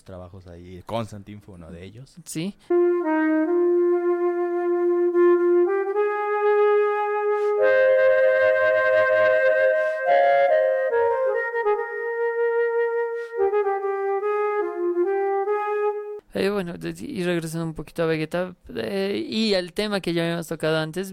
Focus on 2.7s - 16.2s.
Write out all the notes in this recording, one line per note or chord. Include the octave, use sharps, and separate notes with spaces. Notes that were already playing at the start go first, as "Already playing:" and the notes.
Already playing: F4
D#4
F4
F4
F4
G4
G4
G#4
C5 D#5
C#5 F5
C5 D#5
A#4 C#5
C5
G#4
A#4
A#4
G#4
A#4
G4
G#4
G4
G4
G#4
F4
F4
G4
G#4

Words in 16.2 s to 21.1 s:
Eh, bueno, y regresando un poquito a Vegeta. eh, y al tema que ya habíamos tocado antes.